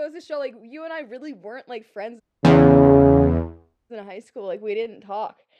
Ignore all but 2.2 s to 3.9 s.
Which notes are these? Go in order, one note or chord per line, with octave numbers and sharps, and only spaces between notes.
E2 C#3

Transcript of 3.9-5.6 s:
in high school. Like we didn't talk.